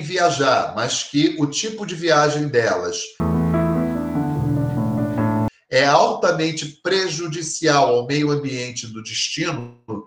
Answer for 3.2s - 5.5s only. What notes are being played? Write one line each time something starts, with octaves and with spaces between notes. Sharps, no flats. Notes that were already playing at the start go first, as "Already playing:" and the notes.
Already playing: E2 A3
B3
E4
B3
D4
D3
E1
D4
A2
D4
A2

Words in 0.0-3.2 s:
viajar, mas que o tipo de viagem delas